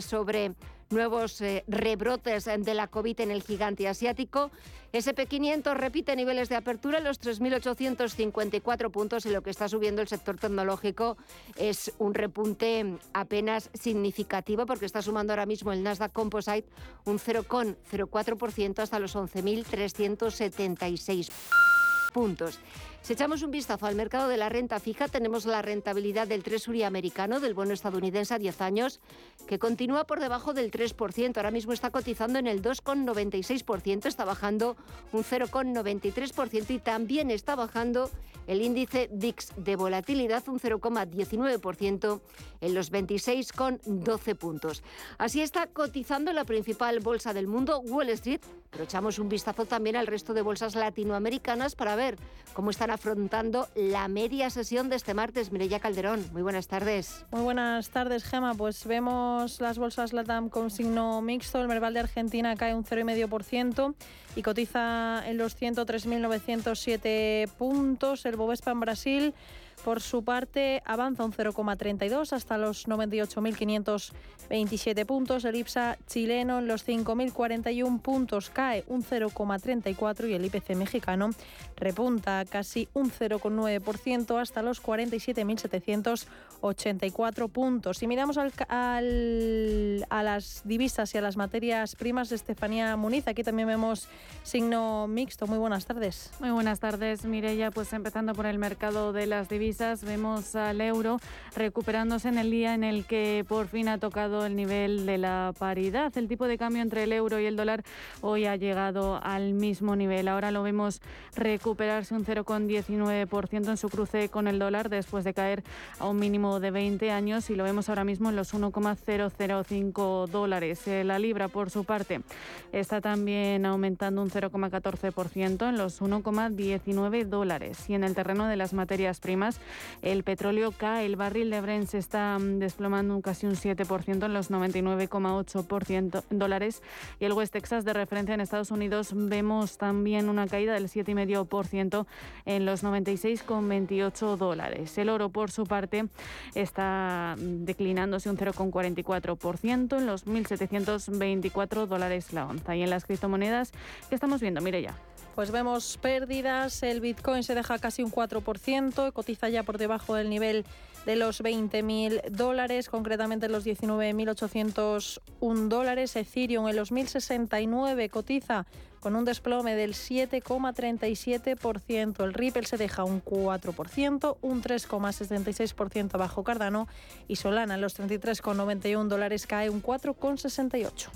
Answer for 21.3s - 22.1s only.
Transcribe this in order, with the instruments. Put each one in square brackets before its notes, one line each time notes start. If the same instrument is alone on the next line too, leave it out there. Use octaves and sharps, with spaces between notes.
[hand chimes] F6